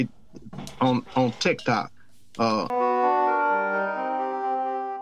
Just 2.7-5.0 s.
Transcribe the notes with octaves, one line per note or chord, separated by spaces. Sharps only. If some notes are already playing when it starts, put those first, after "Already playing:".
Already playing: B3
F#4
D4
A#4
G3
D#4
C4
G4
C4
G4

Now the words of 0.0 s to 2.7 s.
it on on TikTok. Uh,